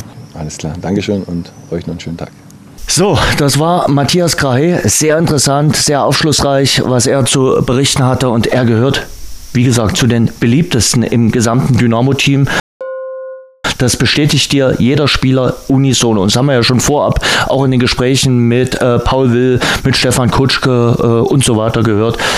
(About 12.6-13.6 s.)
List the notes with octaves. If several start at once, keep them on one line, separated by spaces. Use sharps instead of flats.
C5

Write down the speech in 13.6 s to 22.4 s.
Das bestätigt dir jeder Spieler unisono. Und das haben wir ja schon vorab auch in den Gesprächen mit äh, Paul Will, mit Stefan Kutschke äh, und so weiter gehört,